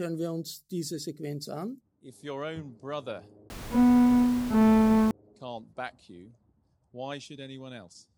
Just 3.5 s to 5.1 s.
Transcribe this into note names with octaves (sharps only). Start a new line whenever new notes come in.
B3
A3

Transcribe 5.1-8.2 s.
can't back you, why should anyone else?